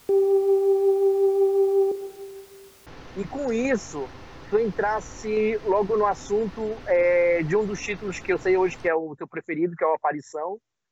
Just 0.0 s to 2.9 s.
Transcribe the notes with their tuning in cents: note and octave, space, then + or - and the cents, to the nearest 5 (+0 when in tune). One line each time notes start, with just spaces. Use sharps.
G4 +0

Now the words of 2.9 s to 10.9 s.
E com isso, tu entrasse logo no assunto é, de um dos títulos que eu sei hoje que é o teu preferido, que é o Aparição.